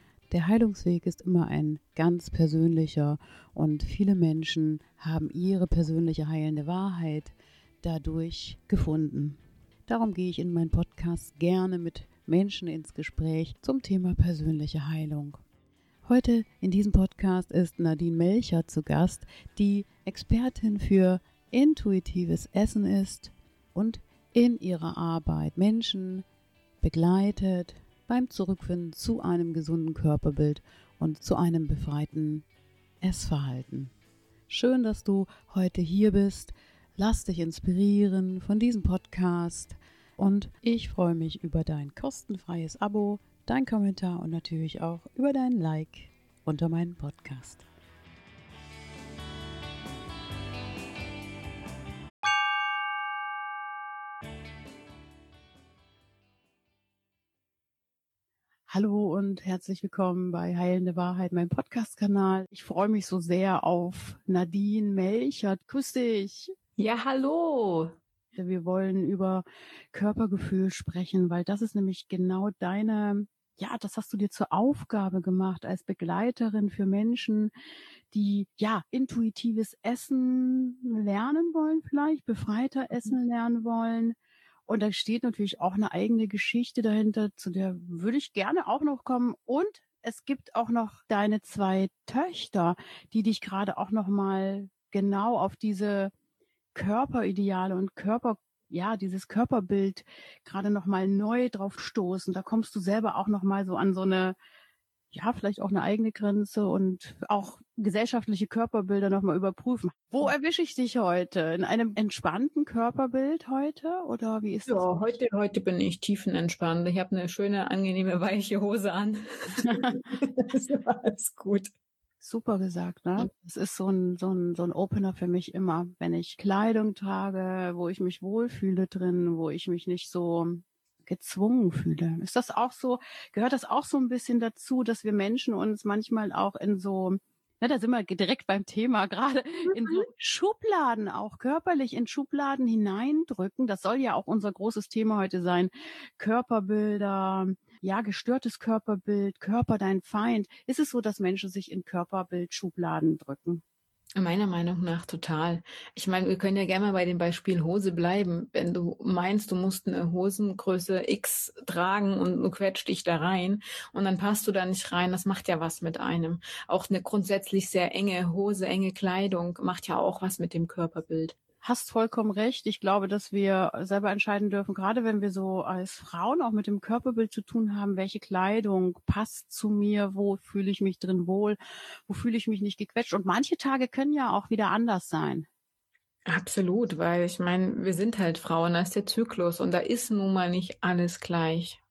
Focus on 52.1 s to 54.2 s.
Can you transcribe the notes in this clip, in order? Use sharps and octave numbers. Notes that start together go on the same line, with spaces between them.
G#5 D6 G6 C#7 F7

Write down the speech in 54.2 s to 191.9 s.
Hallo und herzlich willkommen bei Heilende Wahrheit, meinem Podcast-Kanal. Ich freue mich so sehr auf Nadine Melchert. Grüß dich. Ja, hallo. Wir wollen über Körpergefühl sprechen, weil das ist nämlich genau deine, ja, das hast du dir zur Aufgabe gemacht als Begleiterin für Menschen, die ja intuitives Essen lernen wollen, vielleicht befreiter mhm. Essen lernen wollen. Und da steht natürlich auch eine eigene Geschichte dahinter, zu der würde ich gerne auch noch kommen. Und es gibt auch noch deine zwei Töchter, die dich gerade auch noch mal genau auf diese Körperideale und Körper, ja, dieses Körperbild gerade nochmal neu drauf stoßen. Da kommst du selber auch nochmal so an so eine, ja, vielleicht auch eine eigene Grenze und auch gesellschaftliche Körperbilder nochmal überprüfen. Wo erwische ich dich heute? In einem entspannten Körperbild heute? Oder wie ist ja, das? Ja, heute, heute bin ich tiefenentspannt. Ich habe eine schöne, angenehme, weiche Hose an. das ist alles gut. Super gesagt, ne? Das ist so ein, so ein, so ein Opener für mich immer, wenn ich Kleidung trage, wo ich mich wohlfühle drin, wo ich mich nicht so gezwungen fühle. Ist das auch so, gehört das auch so ein bisschen dazu, dass wir Menschen uns manchmal auch in so, ne, da sind wir direkt beim Thema, gerade in so mhm. Schubladen auch körperlich in Schubladen hineindrücken. Das soll ja auch unser großes Thema heute sein. Körperbilder, ja, gestörtes Körperbild, Körper dein Feind. Ist es so, dass Menschen sich in Körperbildschubladen drücken? Meiner Meinung nach total. Ich meine, wir können ja gerne mal bei dem Beispiel Hose bleiben. Wenn du meinst, du musst eine Hosengröße X tragen und du quetscht dich da rein und dann passt du da nicht rein, das macht ja was mit einem. Auch eine grundsätzlich sehr enge Hose, enge Kleidung macht ja auch was mit dem Körperbild hast vollkommen recht. Ich glaube, dass wir selber entscheiden dürfen, gerade wenn wir so als Frauen auch mit dem Körperbild zu tun haben, welche Kleidung passt zu mir, wo fühle ich mich drin wohl, wo fühle ich mich nicht gequetscht. Und manche Tage können ja auch wieder anders sein. Absolut, weil ich meine, wir sind halt Frauen, da ist der Zyklus und da ist nun mal nicht alles gleich.